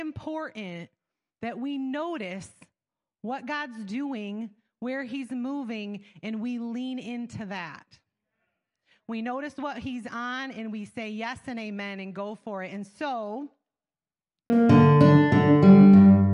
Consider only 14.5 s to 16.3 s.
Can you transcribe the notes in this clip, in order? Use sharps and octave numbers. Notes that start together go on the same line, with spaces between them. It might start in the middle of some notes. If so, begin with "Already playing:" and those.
Already playing: A#3
D3
D4
D3
G3
G2